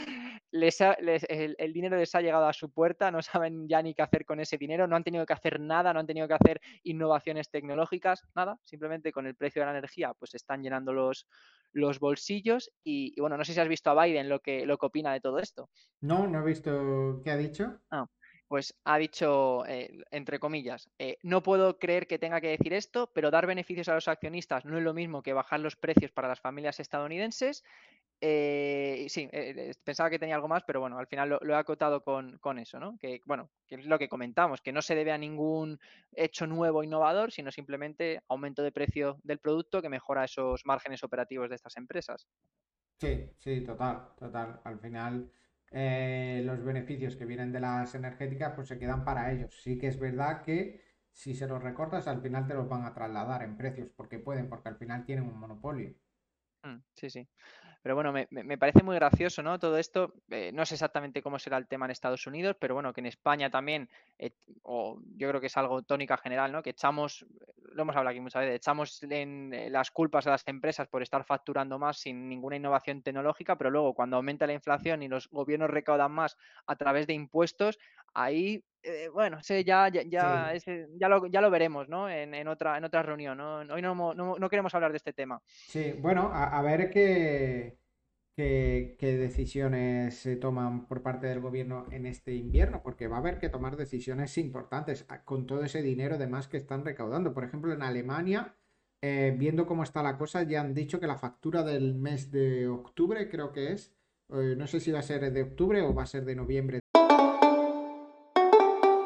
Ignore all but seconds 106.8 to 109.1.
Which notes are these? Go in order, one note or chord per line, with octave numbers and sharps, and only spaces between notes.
E4
D4
C#4
D4
F#4
A4
G4
G4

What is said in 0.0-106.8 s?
O sea, les el, dinero les ha llegado a su puerta, no saben ya ni qué hacer con ese dinero, no han tenido que hacer nada, no han tenido que hacer innovaciones tecnológicas, nada, simplemente con el precio de la energía pues están llenando los, los bolsillos y, bueno, no sé si has visto a Biden lo que, lo que opina de todo esto. No, no he visto qué ha dicho. Ah, pues ha dicho, eh, entre comillas, eh, no puedo creer que tenga que decir esto, pero dar beneficios a los accionistas no es lo mismo que bajar los precios para las familias estadounidenses. Eh, sí, pensaba que tenía algo más, pero bueno, al final lo, he acotado con, eso, ¿no? Que, bueno, que es lo que comentamos, que no se debe a ningún hecho nuevo innovador, sino simplemente aumento de precio del producto que mejora esos márgenes operativos de estas empresas. Sí, sí, total, total. Al final eh, los beneficios que vienen de las energéticas pues se quedan para ellos. Sí que es verdad que si se los recortas al final te los van a trasladar en precios porque pueden, porque al final tienen un monopolio. Mm, sí, sí. Pero bueno, me, parece muy gracioso, ¿no? Todo esto, eh, no sé exactamente cómo será el tema en Estados Unidos, pero bueno, que en España también, eh, o yo creo que es algo tónica general, ¿no? Que echamos, lo hemos hablado aquí muchas veces, echamos en, eh, las culpas a las empresas por estar facturando más sin ninguna innovación tecnológica, pero luego cuando aumenta la inflación y los gobiernos recaudan más a través de impuestos, ahí eh, bueno, ya, ya, ya, ya, lo, ya lo veremos, ¿no? En, otra, en otra reunión, ¿no? Hoy no, no, queremos hablar de este tema. Sí, bueno, a, ver qué, qué, decisiones se toman por parte del gobierno en este invierno, porque va a haber que tomar decisiones importantes con todo ese dinero además que están recaudando. Por ejemplo, en Alemania, eh, viendo cómo está la cosa, ya han dicho que la factura del mes de octubre, creo que es, eh, no sé si va a ser de octubre o va a ser de noviembre